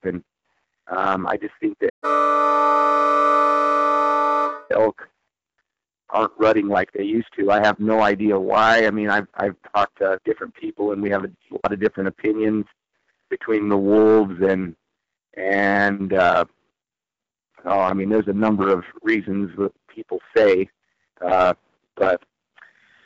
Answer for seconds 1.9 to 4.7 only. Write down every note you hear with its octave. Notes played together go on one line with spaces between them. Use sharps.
D4 A4 B4 D#5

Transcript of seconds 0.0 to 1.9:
and um, I just think the